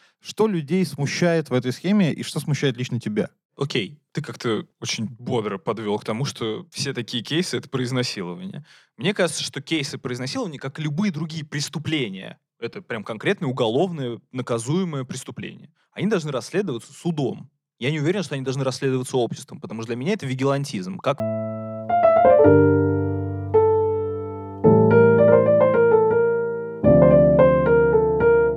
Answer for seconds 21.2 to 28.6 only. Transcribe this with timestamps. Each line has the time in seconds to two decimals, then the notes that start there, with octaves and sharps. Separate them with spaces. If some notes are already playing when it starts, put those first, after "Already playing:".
Already playing: A2 E5
21.89 F5
22.03 E5
22.16 F5
22.25 C5
22.30 D5
22.39 A4
22.44 G2 D3 G3 A#4
23.54 A4
24.64 A2 E3 G3 A4
24.91 A#4
25.18 D5
25.28 A#4
25.32 C5
25.46 D5
25.61 C5
25.74 A#4
25.91 A4
26.11 A#4
26.83 D2 C3 F3 D5
27.02 C5
27.10 D5
27.39 C5
27.66 A#4
27.93 A4
28.20 A#4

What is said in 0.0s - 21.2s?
Что людей смущает в этой схеме и что смущает лично тебя? Окей, ты как-то очень бодро подвел к тому, что все такие кейсы— это про изнасилование. Мне кажется, что кейсы про изнасилование, как любые другие преступления, это прям конкретное уголовное наказуемое преступление, они должны расследоваться судом. Я не уверен, что они должны расследоваться обществом, потому что для меня это вигилантизм, как